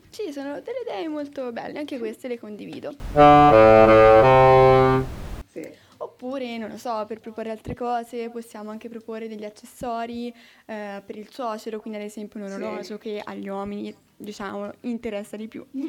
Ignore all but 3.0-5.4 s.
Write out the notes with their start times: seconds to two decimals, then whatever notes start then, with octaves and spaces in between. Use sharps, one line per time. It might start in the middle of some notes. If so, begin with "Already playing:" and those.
3.16 D3
3.51 A2
3.87 A2
4.22 C3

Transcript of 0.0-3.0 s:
Sì, sono delle idee molto belle, anche queste le condivido.